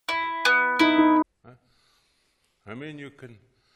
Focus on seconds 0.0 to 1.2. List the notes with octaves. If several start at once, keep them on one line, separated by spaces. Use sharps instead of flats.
E4
B3
D#4 E4
D#4